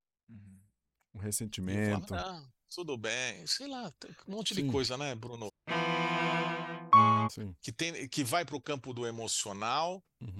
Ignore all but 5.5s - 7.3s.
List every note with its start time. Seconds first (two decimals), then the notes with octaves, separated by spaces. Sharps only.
5.68 E3 F3 B3
6.93 A2 G#3 C#6